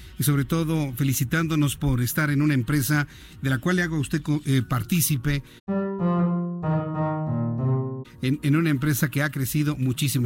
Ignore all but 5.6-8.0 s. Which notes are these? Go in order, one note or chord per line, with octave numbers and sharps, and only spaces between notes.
G3
F3
D#3
D#3
A#2
C3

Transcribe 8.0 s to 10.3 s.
en, una empresa que ha crecido muchísimo.